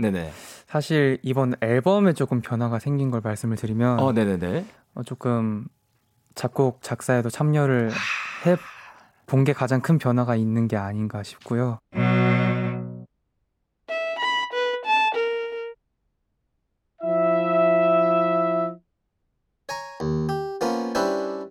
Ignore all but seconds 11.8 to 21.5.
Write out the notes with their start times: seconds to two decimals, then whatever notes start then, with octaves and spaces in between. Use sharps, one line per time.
11.95 B2 F#3
13.90 E5
14.20 B5
14.54 B4
14.86 A5
15.16 A#4
17.02 F3 E4 E5
19.69 C#5 G#5 A#5
20.00 D#2
20.29 G4
20.61 F3 A#3 B3 C#4 F4
20.95 G3 C#4 D4 E4 B4 C5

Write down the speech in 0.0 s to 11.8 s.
네네. 사실 이번 앨범에 조금 변화가 생긴 걸 말씀을 드리면 어, 네네네. 어, 조금 작곡 작사에도 참여를 해 본 게 가장 큰 변화가 있는 게 아닌가 싶고요.